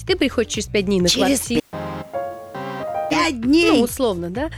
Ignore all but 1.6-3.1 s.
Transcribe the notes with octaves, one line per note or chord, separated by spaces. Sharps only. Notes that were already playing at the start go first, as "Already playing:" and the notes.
F2 D#3 G#3 C4 G4 D#5
C#5 F5
C#3 G3 C4 G4
D#5
F5
D#5 G5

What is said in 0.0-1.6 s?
Ты приходишь через пять дней на Через квартиру.